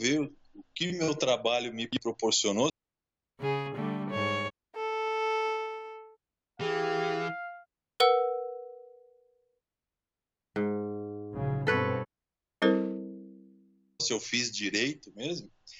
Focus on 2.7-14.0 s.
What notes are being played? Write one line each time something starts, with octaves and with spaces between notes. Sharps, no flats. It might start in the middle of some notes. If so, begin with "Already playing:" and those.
C#3 G#4
D3 G3 A3
G#2 C#5
A4
E3 G4 G#4 F5
A#4 B4 F#5 E6
G#2
A#1 C#3 F#3
G2 B2 C4 A4 B4 C#5
G3 C4 E4 A4 A#4 C5